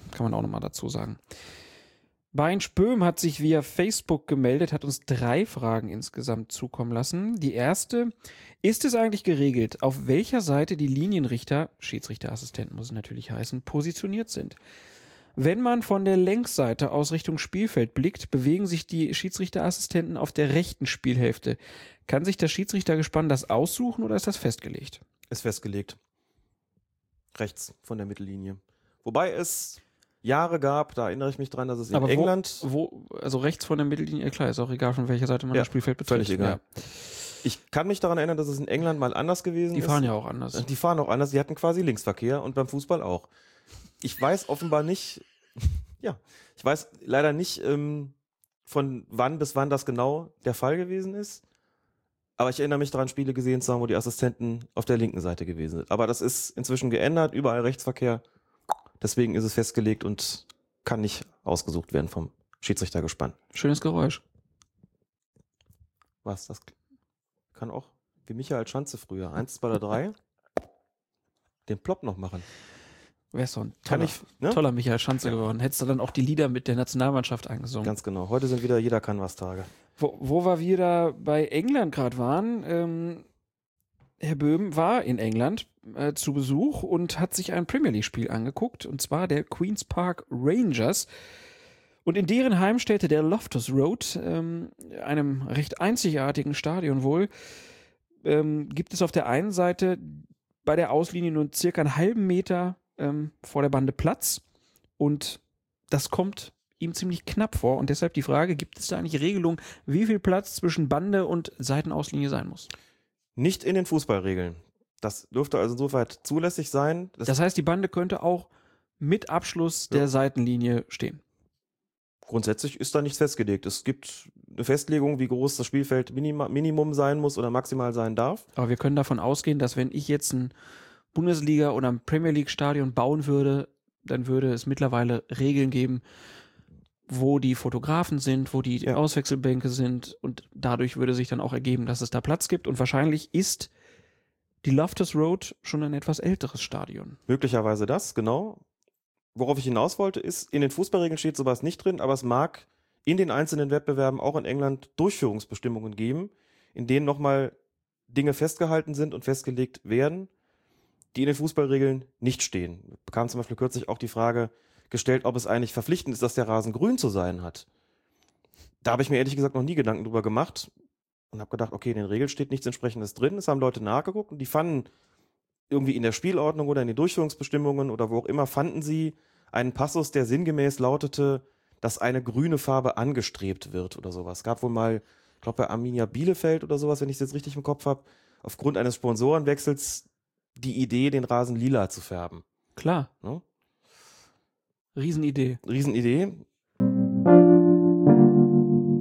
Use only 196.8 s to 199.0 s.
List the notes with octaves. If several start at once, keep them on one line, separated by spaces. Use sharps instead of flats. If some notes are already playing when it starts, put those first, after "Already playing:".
Already playing: A#2 G3 C4
F3 D4 F4
D3 G3 A#3 F4